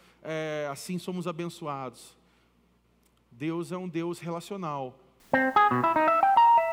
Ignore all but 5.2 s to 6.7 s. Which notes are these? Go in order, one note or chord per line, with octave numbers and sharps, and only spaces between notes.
C4
G#4
B2
E4
D#4
E5
G5
A#5
E5